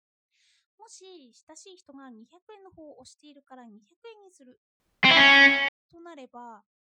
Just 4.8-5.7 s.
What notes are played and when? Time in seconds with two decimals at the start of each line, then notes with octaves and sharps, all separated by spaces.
5.05 C4
5.11 E4
5.17 C#4